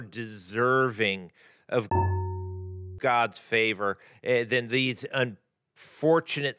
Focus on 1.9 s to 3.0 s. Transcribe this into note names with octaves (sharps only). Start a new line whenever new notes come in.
F#2